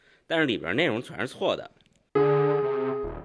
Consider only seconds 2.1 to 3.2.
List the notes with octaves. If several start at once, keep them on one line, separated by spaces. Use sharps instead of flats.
D3 G#4
C3
D#1